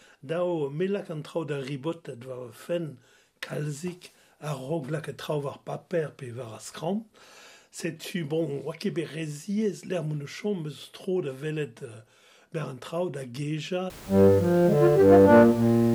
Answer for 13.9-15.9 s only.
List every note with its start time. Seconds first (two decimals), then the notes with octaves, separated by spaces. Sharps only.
14.09 G2 G3
14.38 F3
14.67 D3 G#3
14.81 F4
14.96 G2 G4
15.10 F4
15.24 A#2 D4
15.54 A#2